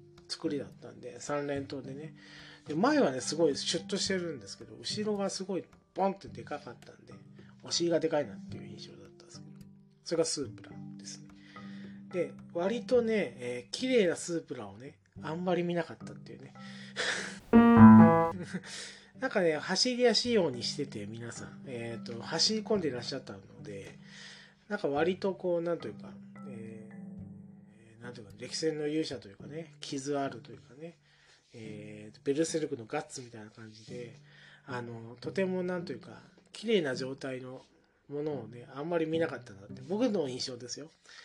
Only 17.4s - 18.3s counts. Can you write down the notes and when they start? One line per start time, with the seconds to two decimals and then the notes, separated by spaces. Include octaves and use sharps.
17.53 A#3
17.76 A2
17.99 E3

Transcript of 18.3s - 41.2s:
なんかね、走りやすいようにしてて、皆さん。えっ、ー、と、走り込んでいらっしゃったので、なんか割とこう、なんというか、えー、なんというか、歴戦の勇者というかね、傷あるというかね、えー、ベルセルクのガッツみたいな感じで、あの、とてもなんというか、綺麗な状態のものをね、あんまり見なかったなって、僕の印象ですよ。